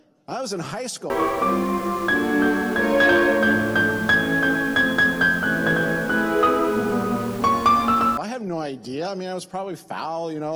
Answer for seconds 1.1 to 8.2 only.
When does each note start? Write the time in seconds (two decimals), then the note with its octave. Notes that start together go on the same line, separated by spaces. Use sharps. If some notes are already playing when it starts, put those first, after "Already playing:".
Already playing: B3 E4 G4 A#4 C#5
1.19 C#6
1.42 G3 C4 F4 D6
2.08 G3 A#3 D4 F#4 A4 G#6
2.42 G6
2.76 A3 D4 F4 A#4 C#5 G#6
3.00 G#6
3.09 G6
3.43 A2 F3 A3 D4 G6
3.76 G6
4.09 E3 A3 C#4 G#6
4.43 G6
4.76 F3 A3 C4 G#6
4.98 G#6
5.21 G6
5.43 C3 E3 A3 C#4 F#6
5.66 G#6
5.76 G6
6.09 A3 C4 E4 G#4 B4 F#6
6.43 D#6
6.77 A#2 G3 B3
7.43 A#3 C#4 F4 C#6
7.66 D6
7.88 E6
8.01 E6